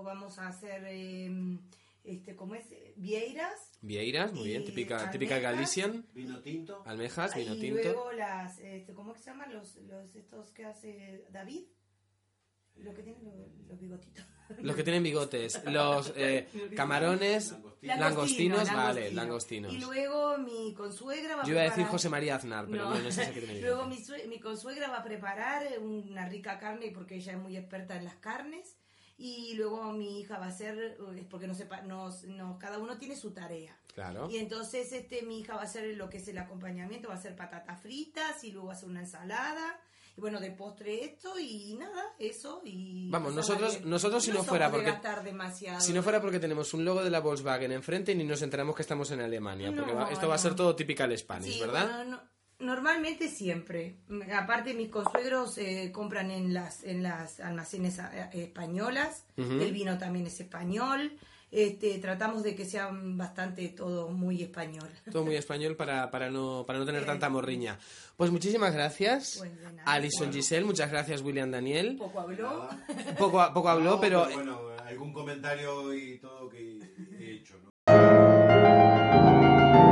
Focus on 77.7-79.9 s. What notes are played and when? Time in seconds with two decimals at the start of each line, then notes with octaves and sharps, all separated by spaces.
77.88 A2 F3 G#3 D#5
78.49 A2 F3 G#3 F5
78.65 G5
78.80 G5
78.96 F5
79.11 E2 C#3 E3 G3 A#3 G5
79.27 F#5
79.42 F5
79.58 F5
79.73 C#3 E3 G3 A#3 A5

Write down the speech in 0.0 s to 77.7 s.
vamos a hacer, eh, este, ¿cómo es? Vieiras. Vieiras, muy bien, Y típica, típica almejas. Galician. Vino tinto. Almejas, vino y tinto. luego las, este, ¿cómo que se llaman? Los, los estos que hace David. Lo que tienen los, los bigotitos. Los que tienen bigotes, los eh, camarones, Langostino, langostinos, vale, langostino. langostinos. Y luego mi consuegra va a Yo iba a decir preparar- José María Aznar, pero no, no es ese que tiene Luego mi, mi consuegra va a preparar una rica carne porque ella es muy experta en las carnes. Y luego mi hija va a hacer, eh, porque no sepa, nos, nos- cada uno tiene su tarea. Claro. Y entonces este mi hija va a hacer lo que es el acompañamiento, va a hacer patatas fritas y luego va a hacer una ensalada. Y bueno, de postre esto y nada, eso y Vamos, nosotros- nosotros si no fuera porque-. Si no fuera porque tenemos un logo de la Volkswagen enfrente ni nos enteramos que estamos en Alemania, porque va- esto va a ser todo typical Spanish, Sí, ¿verdad? bueno, normalmente siempre. Aparte mis consuegros eh, compran en las en las almacenes eh, españolas. El vino también es español. Este, tratamos de que sea bastante todo muy español. Todo muy español para, para, no, para no tener tanta morriña. Pues muchísimas gracias. Pues. Alison Giselle, muchas gracias William Daniel. Poco habló. Poco, poco habló, No, pero... Bueno, algún comentario y todo que hecho, ¿no?